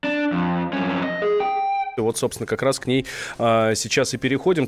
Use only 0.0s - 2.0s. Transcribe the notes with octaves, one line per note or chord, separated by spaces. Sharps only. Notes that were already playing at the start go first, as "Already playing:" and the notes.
D4
F2
F2 C#4
D#5
G#4
G5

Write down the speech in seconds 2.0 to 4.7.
Вот, собственно, как раз к ней а, сейчас и переходим.